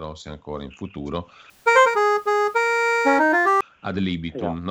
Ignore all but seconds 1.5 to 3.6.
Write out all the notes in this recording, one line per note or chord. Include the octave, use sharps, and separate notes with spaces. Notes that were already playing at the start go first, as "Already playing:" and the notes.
A#4
C5
A#4
G#4
G#4
A#4
C#4
D#4
F4
G4